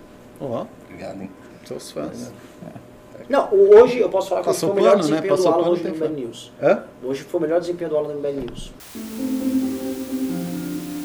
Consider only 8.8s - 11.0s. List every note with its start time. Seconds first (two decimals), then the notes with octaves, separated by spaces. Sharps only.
8.95 A3
9.18 C4
9.40 C4
9.62 G4
9.85 C4
10.07 C4
10.29 F3
10.51 D3
10.74 D3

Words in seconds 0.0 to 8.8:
Ó, Obrigado, hein? sou os fãs. Não, hoje eu posso falar que Passou foi o melhor pano, né? desempenho do Passou Alan pano, hoje no fã. News. Hã? Hoje foi o melhor desempenho do Alan no MBL News.